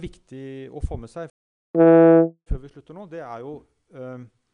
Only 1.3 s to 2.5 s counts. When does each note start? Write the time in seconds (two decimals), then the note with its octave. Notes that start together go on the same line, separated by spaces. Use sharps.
1.77 E3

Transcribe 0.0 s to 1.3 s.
er viktig å få med seg